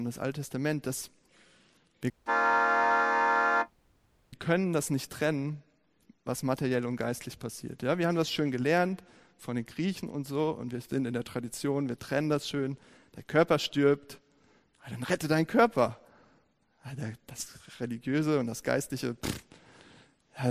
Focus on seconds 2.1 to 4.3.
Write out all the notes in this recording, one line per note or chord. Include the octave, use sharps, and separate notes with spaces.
A#3 C#4 D#4 F4